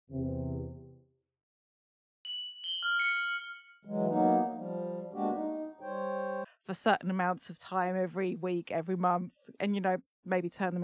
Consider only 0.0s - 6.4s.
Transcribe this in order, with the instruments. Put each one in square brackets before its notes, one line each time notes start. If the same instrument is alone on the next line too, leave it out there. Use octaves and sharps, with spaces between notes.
[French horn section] E2 C3
[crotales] F#7
G7
F6
C#7
[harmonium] E3 F#3 G#3
F#3 A#3 B3 D#4
F3 G3
G#3 A#3 B3 D4 F#4 G4
D#4
G3 C5 C#5 G5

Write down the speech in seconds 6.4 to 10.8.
for certain amounts of time every week every month and you know maybe turn them